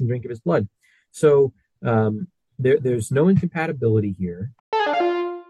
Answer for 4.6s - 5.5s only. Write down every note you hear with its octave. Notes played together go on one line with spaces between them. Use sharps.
A4
G#4
D4
F5
F4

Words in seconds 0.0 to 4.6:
and drink of his blood. So um, there, there's no incompatibility here.